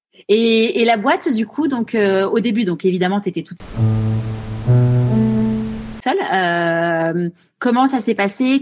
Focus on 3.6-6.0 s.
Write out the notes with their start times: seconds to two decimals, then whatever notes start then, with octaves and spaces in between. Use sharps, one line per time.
3.74 A2
4.19 A2
4.64 B2
5.08 A3